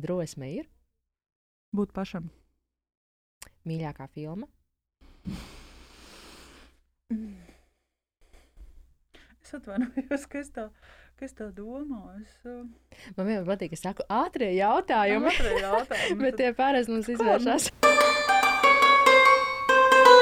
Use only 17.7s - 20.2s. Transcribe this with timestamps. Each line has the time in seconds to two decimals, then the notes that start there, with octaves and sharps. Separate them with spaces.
17.83 D5
18.01 D5
18.29 G5
18.43 D6
18.63 C#5
18.82 C#5
19.06 C5
19.25 C#6
19.69 C5
19.92 C5
20.05 B4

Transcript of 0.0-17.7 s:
Drosme ir? Būt pašam. Mīļākā filma? Es atvainojos, ka es tā, ka es tā domāju. Es, uh... Man vienmēr patīk, ka es saku, ātrie jautājumi. Ātrie jautājumi bet tie parasti mums izvēršas.